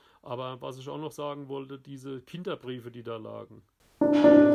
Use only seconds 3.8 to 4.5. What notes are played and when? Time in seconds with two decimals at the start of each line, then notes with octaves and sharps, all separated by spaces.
4.01 D4
4.24 D4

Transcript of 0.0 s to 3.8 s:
Aber was ich auch noch sagen wollte, diese Kinderbriefe, die da lagen,